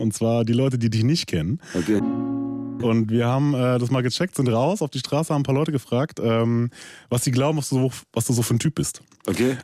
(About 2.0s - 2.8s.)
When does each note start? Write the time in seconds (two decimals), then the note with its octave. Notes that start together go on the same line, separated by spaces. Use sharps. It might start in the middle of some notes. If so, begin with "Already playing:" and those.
Already playing: A#2 C#4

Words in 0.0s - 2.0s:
Und zwar die Leute, die dich nicht kennen. Okay.